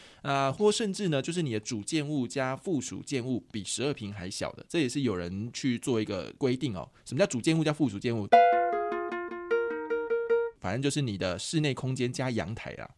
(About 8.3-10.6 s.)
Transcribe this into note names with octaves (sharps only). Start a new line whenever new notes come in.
B4 F5
F4
G#4
F4
F4
F4
A#4
D#4
A#4
A#4
A#4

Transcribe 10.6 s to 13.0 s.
反正就是你的室内空间加阳台啦。